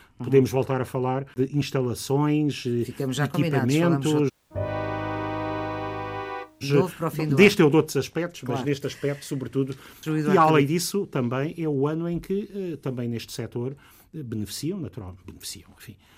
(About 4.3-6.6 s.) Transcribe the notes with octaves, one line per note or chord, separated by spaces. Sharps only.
G#1 D#4 F#4 G4 B4 D5 D#5